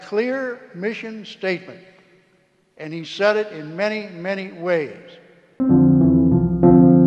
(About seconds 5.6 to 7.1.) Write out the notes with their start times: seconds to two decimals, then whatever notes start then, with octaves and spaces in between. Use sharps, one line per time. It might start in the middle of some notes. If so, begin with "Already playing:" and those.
Already playing: C4
5.69 F2 D3 F3
6.01 F2 E3
6.31 C2 C3 F3
6.63 D2 D3 F3 C4